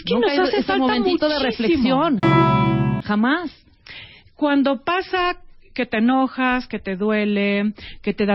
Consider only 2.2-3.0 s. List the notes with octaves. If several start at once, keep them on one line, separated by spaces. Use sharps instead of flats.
C#2 B2 F#3 E4